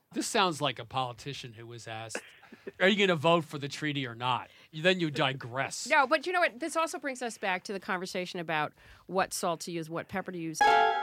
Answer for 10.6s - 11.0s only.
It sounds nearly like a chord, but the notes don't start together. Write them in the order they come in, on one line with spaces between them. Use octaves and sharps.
G#5 A4 F5 G4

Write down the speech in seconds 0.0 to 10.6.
This sounds like a politician who was asked, Are you going to vote for the treaty or not? Then you digress. No, but you know what? This also brings us back to the conversation about what salt to use, what pepper to use.